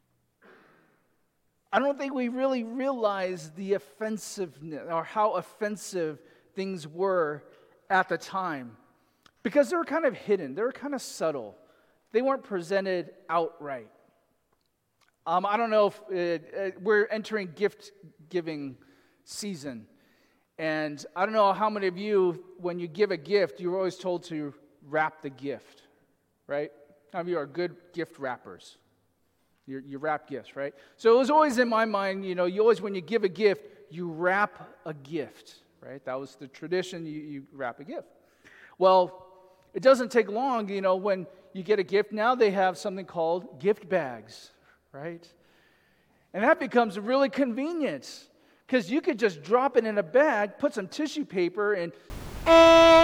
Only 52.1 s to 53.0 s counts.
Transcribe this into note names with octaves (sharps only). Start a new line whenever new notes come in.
E4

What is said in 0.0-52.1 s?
I don't think we really realized the offensiveness or how offensive things were at the time because they were kind of hidden, they were kind of subtle, they weren't presented outright. Um, I don't know if it, it, we're entering gift giving season. And I don't know how many of you, when you give a gift, you're always told to wrap the gift, right? Many of you are good gift wrappers? Your, your wrap gifts, right? So it was always in my mind, you know, you always, when you give a gift, you wrap a gift, right? That was the tradition, you, you wrap a gift. Well, it doesn't take long, you know, when you get a gift. Now they have something called gift bags, right? And that becomes really convenient because you could just drop it in a bag, put some tissue paper, and